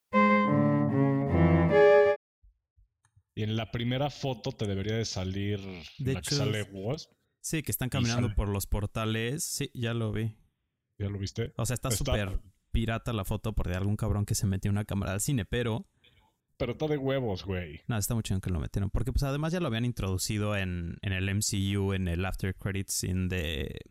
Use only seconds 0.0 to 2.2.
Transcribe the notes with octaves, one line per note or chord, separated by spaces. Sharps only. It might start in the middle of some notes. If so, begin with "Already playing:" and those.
G#3 C5
A2 D3
C#3
F2 E3
G#4 D5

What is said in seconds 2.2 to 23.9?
Y en la primera foto te debería de salir de la que sale Wasp. Sí, que están caminando por los portales. Sí, ya lo vi. ¿Ya lo viste? O sea, está súper pirata la foto por de algún cabrón que se metió una cámara al cine, pero... Pero está de huevos, güey. No, está mucho en que lo metieron. Porque pues además ya lo habían introducido en, en el MCU, en el After Credits scene de...